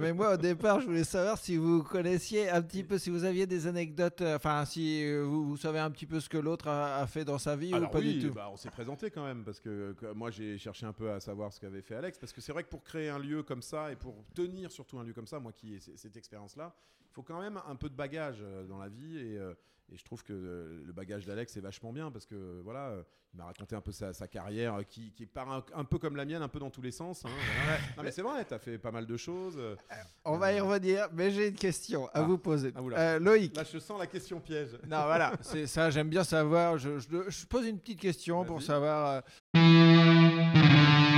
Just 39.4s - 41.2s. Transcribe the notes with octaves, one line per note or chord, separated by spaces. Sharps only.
E3
D#3
D3
C#3
D3